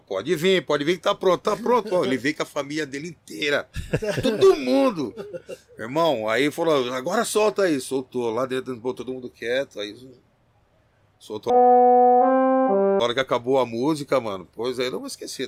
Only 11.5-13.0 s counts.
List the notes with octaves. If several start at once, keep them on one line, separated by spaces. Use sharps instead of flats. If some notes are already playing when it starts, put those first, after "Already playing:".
Already playing: B3
C4
G3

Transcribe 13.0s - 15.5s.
a hora que acabou a música, mano. Pois aí não vou esquecer